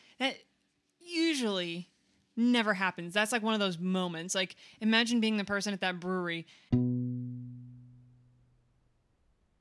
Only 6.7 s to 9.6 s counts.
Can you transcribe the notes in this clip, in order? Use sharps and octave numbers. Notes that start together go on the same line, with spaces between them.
B2 B3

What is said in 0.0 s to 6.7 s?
that usually never happens that's like one of those moments like imagine being the person at that brewery